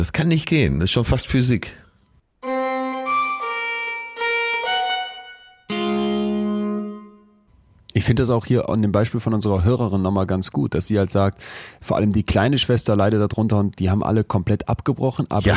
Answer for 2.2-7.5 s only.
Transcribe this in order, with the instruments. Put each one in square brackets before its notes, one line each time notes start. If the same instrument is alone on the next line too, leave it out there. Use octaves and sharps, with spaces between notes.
[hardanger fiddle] C4
D6
A#4
A#4
F#5
[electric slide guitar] G#3 F4